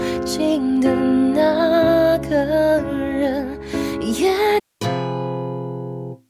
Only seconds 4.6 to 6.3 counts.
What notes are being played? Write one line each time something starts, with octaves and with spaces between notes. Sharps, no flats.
C3 F3 G#4 B4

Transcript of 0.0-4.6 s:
近的那个人，也。